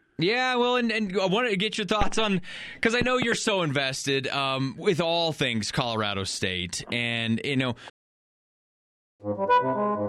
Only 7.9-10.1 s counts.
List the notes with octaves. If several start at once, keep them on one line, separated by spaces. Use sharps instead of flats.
G#2
G3
B4
C3
G#3
G#2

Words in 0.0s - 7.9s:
Yeah, well, and, and I wanted to get your thoughts on because I know you're so invested um, with all things Colorado State, and you know